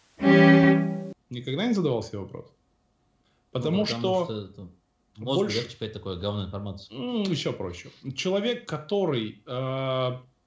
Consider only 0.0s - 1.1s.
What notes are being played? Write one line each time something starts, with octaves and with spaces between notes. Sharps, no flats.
E3 G3 C#4 G4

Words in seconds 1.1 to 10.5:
Никогда не задавал себе вопрос? Потому, ну, что... что мозг больше... легче такое говную информацию. Еще проще. Человек, который э,